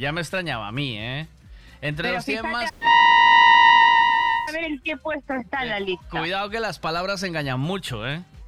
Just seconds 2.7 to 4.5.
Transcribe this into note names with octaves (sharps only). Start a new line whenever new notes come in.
A#5 B5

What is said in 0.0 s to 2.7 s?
Ya me extrañaba a mí, ¿eh? Entre Pero los 100 fíjate más...